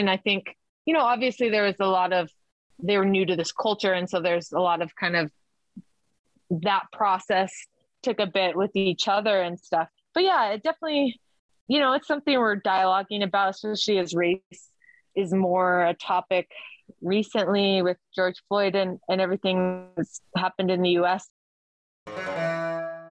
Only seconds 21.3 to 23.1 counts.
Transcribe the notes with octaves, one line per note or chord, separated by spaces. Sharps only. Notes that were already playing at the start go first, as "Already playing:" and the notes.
G#2
F#3
F#2
E3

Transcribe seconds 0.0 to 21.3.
And I think, you know, obviously there was a lot of, they were new to this culture. And so there's a lot of kind of that process took a bit with each other and stuff. But yeah, it definitely, you know, it's something we're dialoguing about, especially as race is more a topic recently with George Floyd and, and everything that's happened in the US.